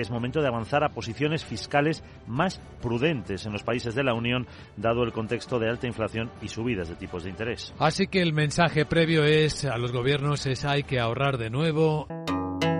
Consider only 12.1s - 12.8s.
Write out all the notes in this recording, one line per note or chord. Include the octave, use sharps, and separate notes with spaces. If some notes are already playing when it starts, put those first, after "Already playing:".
Already playing: E3
F#2
E3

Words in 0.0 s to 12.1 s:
es momento de avanzar a posiciones fiscales más prudentes en los países de la Unión, dado el contexto de alta inflación y subidas de tipos de interés. Así que el mensaje previo es a los gobiernos es hay que ahorrar de nuevo,